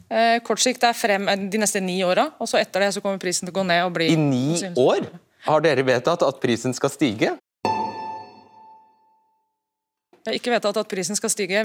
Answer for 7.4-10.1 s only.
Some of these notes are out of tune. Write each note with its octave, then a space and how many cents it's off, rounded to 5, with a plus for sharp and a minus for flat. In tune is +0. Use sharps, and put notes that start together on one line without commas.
A5 +0